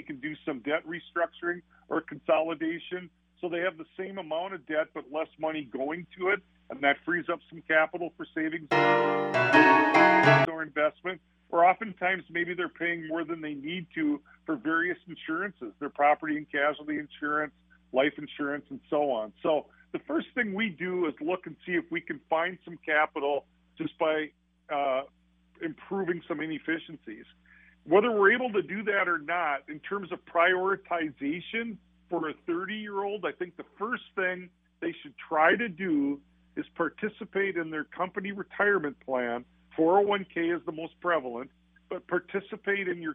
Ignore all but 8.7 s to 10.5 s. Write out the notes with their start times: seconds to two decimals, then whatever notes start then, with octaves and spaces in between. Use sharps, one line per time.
8.71 D3 G3 F4 A#4
9.34 B2 E5
9.53 C#4 D#4 F#4 G#4 A4
9.94 F#3 E4 G#4 D#5 F5 G5
10.23 C#3 A#3 D4 A4 E5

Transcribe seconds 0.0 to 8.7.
can do some debt restructuring or consolidation. So they have the same amount of debt but less money going to it, and that frees up some capital for savings